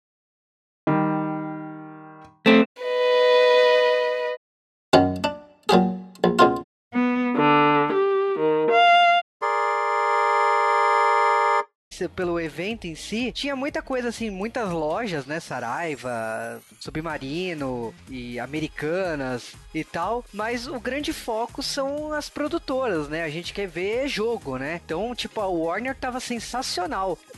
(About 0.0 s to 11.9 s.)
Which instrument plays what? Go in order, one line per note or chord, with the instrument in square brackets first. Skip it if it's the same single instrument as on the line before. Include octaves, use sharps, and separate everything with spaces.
[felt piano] D#3 G3
[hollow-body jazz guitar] A3 C4
[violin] B4 D#5
[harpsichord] F#2 D#3 F#3 C#4
D4
A#2 F#3 G4 G#4
A#1
C#2 B2 F4
[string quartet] B3
D3
G4
D#3
F5
[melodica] G#4 A#4 D5 C6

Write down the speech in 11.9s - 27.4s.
pelo evento em si, tinha muita coisa assim, muitas lojas, né? Saraiva, Submarino e Americanas e tal. Mas o grande foco são as produtoras, né? A gente quer ver jogo, né? Então, tipo, a Warner tava sensacional.